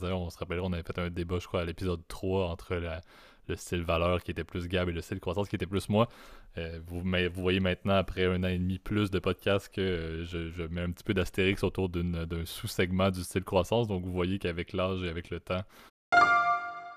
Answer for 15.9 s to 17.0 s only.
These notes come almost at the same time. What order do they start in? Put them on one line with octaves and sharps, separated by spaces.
F5 F6 D6